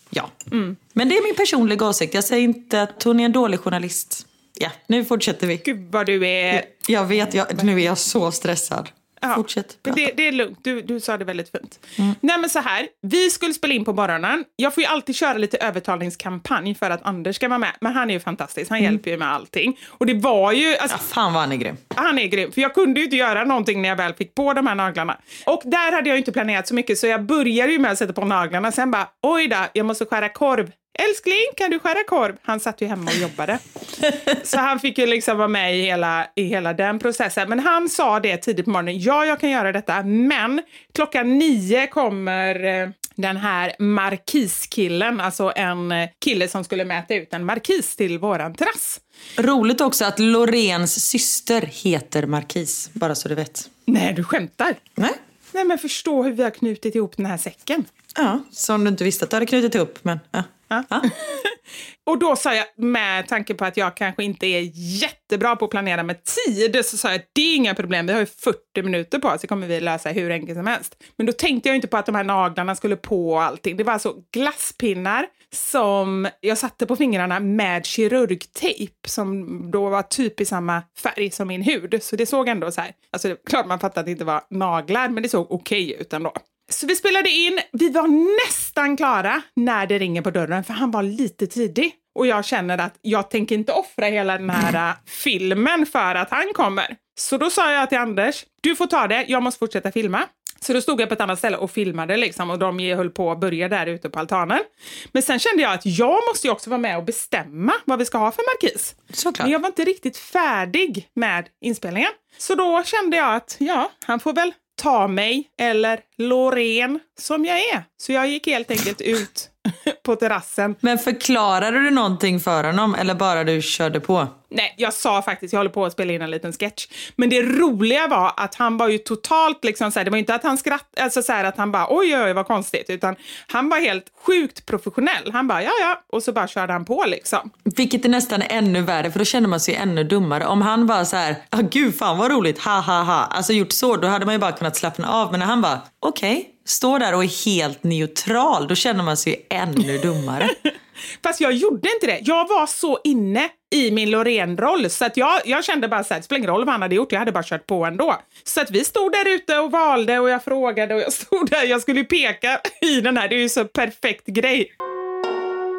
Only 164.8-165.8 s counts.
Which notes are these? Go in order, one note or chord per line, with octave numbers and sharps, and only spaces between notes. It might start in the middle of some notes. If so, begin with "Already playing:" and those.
Already playing: F#4 C5
A#4